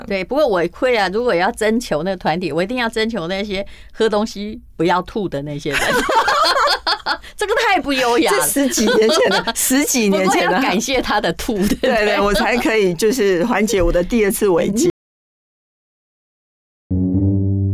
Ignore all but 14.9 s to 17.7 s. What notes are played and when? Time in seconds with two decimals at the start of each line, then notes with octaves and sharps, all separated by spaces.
16.91 F#2
17.14 G2